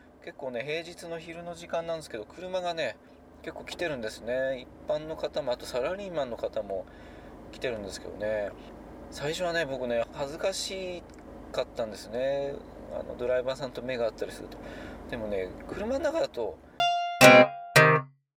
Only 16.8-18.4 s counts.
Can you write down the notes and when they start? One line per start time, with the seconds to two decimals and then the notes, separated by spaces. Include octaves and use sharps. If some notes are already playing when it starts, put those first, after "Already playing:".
Already playing: F5
17.21 B2 G#3 C4
17.76 C3 D#3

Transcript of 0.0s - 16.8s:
結構ね平日の昼の時間なんですけど車がね結構来てるんですね。一般の方もあとサラリーマンの方も来てるんですけどね。最初はね僕ね恥ずかしかったんですね。あのドライバーさんと目が合ったりすると。でもね車の中だと